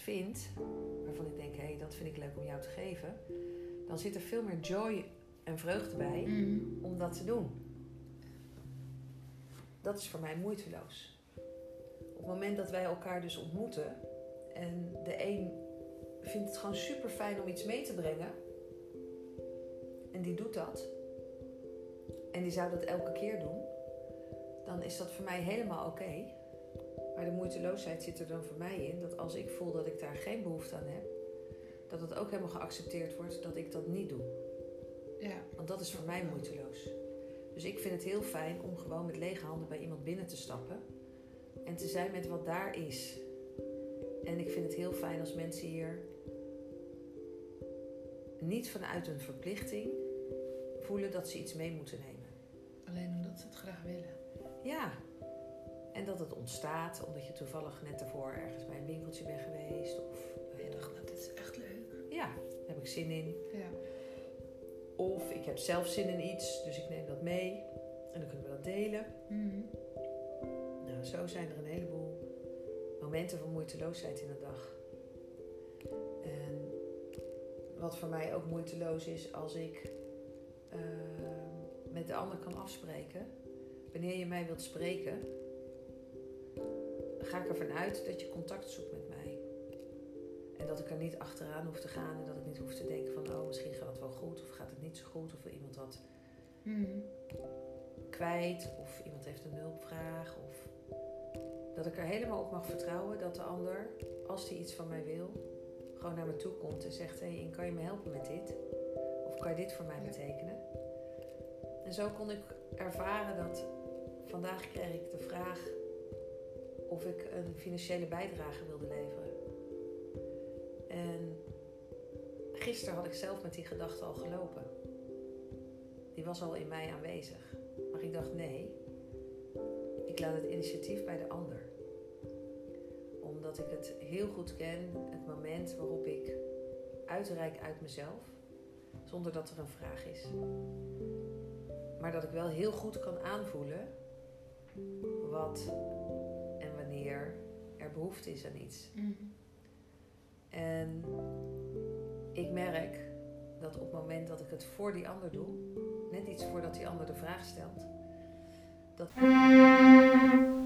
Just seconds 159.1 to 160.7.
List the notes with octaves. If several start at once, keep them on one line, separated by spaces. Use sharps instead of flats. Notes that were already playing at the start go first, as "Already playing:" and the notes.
C4